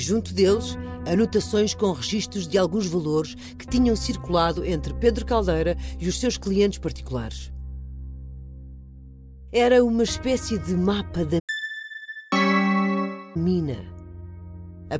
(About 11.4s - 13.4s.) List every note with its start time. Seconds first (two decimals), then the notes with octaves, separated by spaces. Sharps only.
11.49 A6
12.32 G3 C#4 C#6 E6 B6